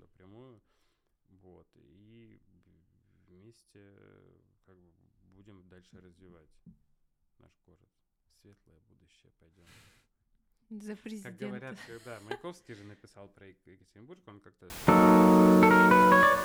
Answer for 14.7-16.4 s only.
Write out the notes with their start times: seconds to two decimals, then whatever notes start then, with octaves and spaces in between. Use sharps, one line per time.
14.88 F#3 A#3 D#4 A4
15.63 A4
15.71 A#4
15.91 B4
16.12 C#5
16.23 D5